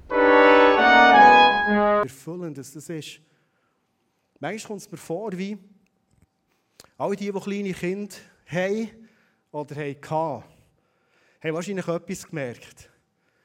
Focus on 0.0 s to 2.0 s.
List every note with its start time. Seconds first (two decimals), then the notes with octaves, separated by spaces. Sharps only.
0.12 D4 D#4 G4 A4 B4 C#5
0.77 A3 A#3 C#4 D#4 D5 F#5
1.13 F#1 G#3 B3 G#5
1.67 G#3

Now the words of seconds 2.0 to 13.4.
erfüllend das ist. Manchmal kommt es mir vor, wie alle die, die kleine Kinder haben oder hatten, haben wahrscheinlich etwas gemerkt.